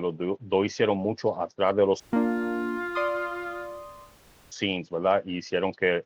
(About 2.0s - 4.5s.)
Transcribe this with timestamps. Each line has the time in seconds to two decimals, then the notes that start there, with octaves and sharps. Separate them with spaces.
2.13 A#3 D4 F4
2.95 D5 C6 D#6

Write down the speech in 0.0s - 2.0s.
los dos hicieron mucho atrás de los